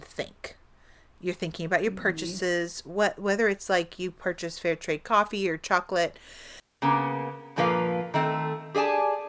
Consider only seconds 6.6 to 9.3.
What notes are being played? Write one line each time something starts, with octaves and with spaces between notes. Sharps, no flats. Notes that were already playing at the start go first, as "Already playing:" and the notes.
C#3 A#3 B3
G2 A#2 F3 A#3 B4 F5
D#3 A3 C4
G4 G#4 D5 G#5 A5